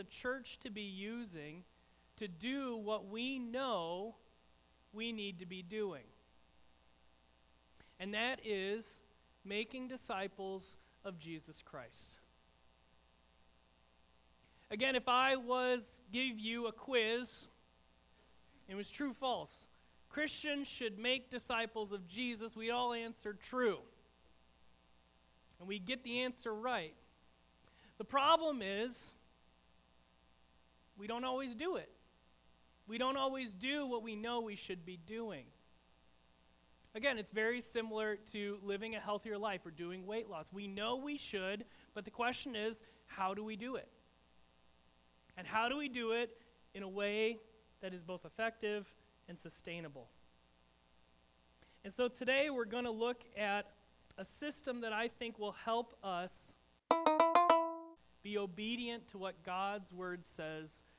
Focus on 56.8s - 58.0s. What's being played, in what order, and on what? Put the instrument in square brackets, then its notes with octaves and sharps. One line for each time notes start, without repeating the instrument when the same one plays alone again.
[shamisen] E4
D#4
E4
F4
E4